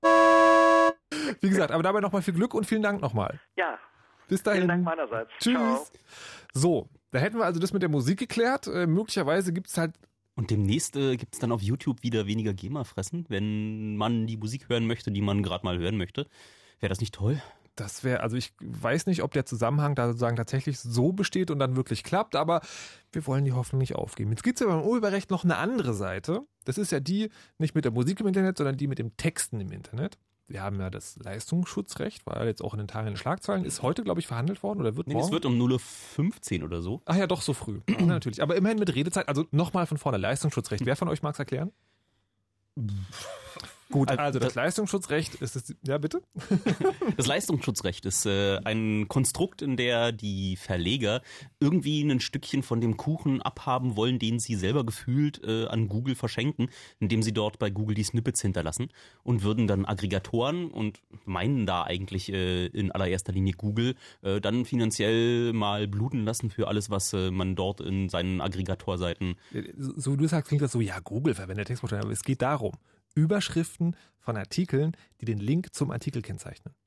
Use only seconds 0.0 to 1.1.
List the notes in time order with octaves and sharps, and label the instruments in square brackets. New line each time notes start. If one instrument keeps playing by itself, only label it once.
[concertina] E4 C#5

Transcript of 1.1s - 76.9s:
Wie gesagt, aber dabei nochmal viel Glück und vielen Dank nochmal. ja, Bis dahin. vielen Dank meinerseits. Tschüss. Ciao. So, da hätten wir also das mit der Musik geklärt. Äh, möglicherweise gibt's halt Und demnächst äh, gibt es dann auf YouTube wieder weniger GEMA-Fressen, wenn man die Musik hören möchte, die man gerade mal hören möchte. Wäre das nicht toll? Das wäre, also ich weiß nicht, ob der Zusammenhang da sozusagen tatsächlich so besteht und dann wirklich klappt, aber wir wollen die Hoffnung nicht aufgeben. Jetzt gibt's ja beim Urheberrecht noch eine andere Seite. Das ist ja die nicht mit der Musik im Internet, sondern die mit dem Texten im Internet. Wir haben ja das Leistungsschutzrecht, war jetzt auch in den Tagen in den Schlagzeilen, ist heute, glaube ich, verhandelt worden oder wird Nee, morgen? es wird um 0.15 oder so. Ach ja, doch, so früh. Ja, natürlich. Aber immerhin mit Redezeit. Also nochmal von vorne, Leistungsschutzrecht. Wer von euch mag's erklären? Gut, Also, das das- Leistungsschutzrecht ist es, ja bitte? Das Leistungsschutzrecht ist äh, ein Konstrukt, in der die Verleger irgendwie ein Stückchen von dem Kuchen abhaben wollen, den sie selber gefühlt äh, an Google verschenken, indem sie dort bei Google die Snippets hinterlassen und würden dann Aggregatoren und meinen da eigentlich äh, in allererster Linie Google äh, dann finanziell mal bluten lassen für alles, was äh, man dort in seinen Aggregatorseiten So so wie du sagst, klingt das so, ja, Google verwendet Textbausteine, aber es geht darum, Überschriften von Artikeln, die den Link zum Artikel kennzeichnen.